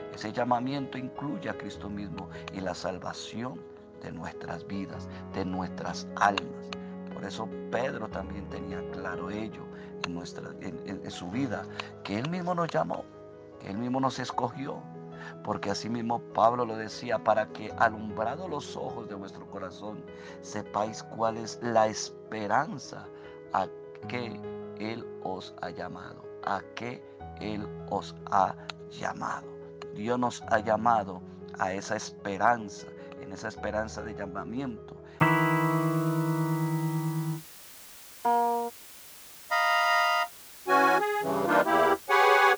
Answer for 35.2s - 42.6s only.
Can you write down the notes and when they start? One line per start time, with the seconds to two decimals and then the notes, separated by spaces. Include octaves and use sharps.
35.21 D#3 E3 E4
38.25 A#3
39.51 D#5 F5 A#5 B5
40.68 E3 C#4 F#4 G#5
41.00 G#4
41.22 G2 C#3 E3
41.47 E3 G3 A#3 D4 D#4 F4
41.66 E2 A#3 E4 G4
42.10 G4 G#4 B4 C#5 F#5 G#5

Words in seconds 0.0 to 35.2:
ese llamamiento incluye a Cristo mismo y la salvación de nuestras vidas, de nuestras almas. Por eso Pedro también tenía claro ello en, nuestra, en, su vida, que Él mismo nos llamó, que Él mismo nos escogió. Porque así mismo Pablo lo decía, para que alumbrado los ojos de vuestro corazón, sepáis cuál es la esperanza a que Él os ha llamado, a que Él os ha llamado. Dios nos ha llamado a esa esperanza, en esa esperanza de llamamiento,